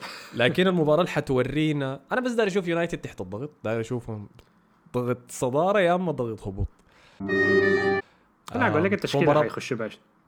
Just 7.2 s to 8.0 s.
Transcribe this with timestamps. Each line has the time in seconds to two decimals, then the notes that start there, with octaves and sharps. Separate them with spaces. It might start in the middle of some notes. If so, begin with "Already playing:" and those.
Already playing: G2
7.28 G3 D#5
7.45 G3
7.61 G3 D5
7.77 G4